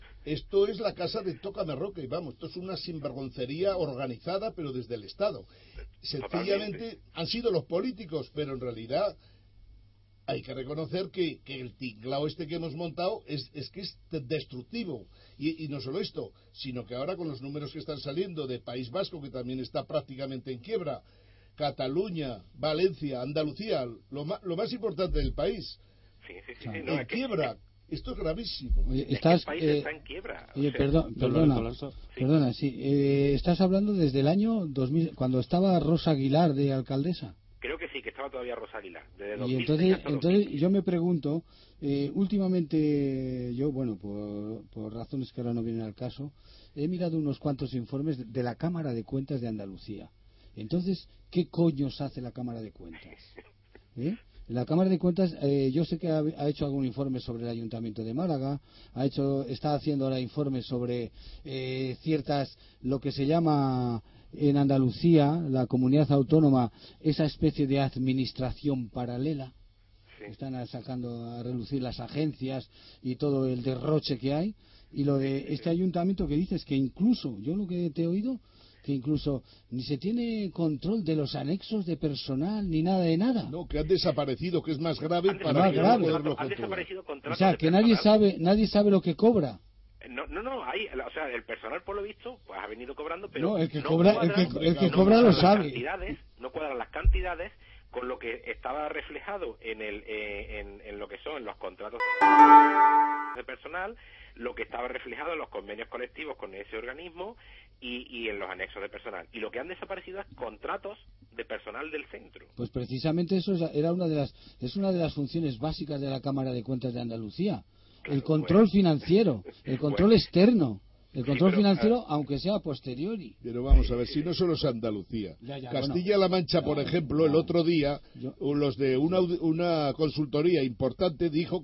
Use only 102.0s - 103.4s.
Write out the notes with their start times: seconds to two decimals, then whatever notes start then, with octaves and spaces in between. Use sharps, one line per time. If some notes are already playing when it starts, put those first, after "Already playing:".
Already playing: B4 B5
102.21 D4 G4
102.39 A4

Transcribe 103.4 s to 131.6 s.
de personal, lo que estaba reflejado en los convenios colectivos con ese organismo y, y en los anexos de personal. Y lo que han desaparecido es contratos de personal del centro. Pues precisamente eso es- era una de las, es una de las funciones básicas de la Cámara de Cuentas de Andalucía. El control bueno. financiero, el control Bueno. externo, el Sí, control pero, financiero, ah, aunque sea posteriori. Pero vamos a ver, si no solo es Andalucía. Castilla-La Mancha, por ejemplo, el otro día, Yo- los de una, una consultoría importante dijo